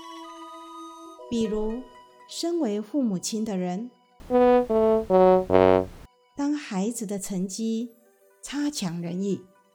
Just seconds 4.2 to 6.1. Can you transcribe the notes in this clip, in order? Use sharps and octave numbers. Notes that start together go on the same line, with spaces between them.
B3
A3
F#3
F#2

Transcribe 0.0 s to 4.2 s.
比如。身为父母亲的人，